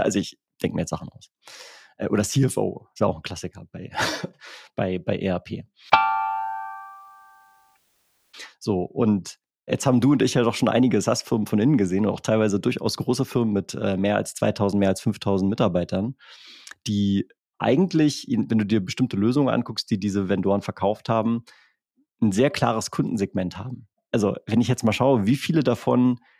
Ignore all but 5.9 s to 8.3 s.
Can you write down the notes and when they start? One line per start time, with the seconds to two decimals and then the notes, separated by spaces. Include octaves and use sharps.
5.93 G5 A5 D6 F6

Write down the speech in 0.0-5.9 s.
Also ich denke mir jetzt Sachen aus äh, oder CFO, ist auch ein Klassiker bei, bei, bei ERP.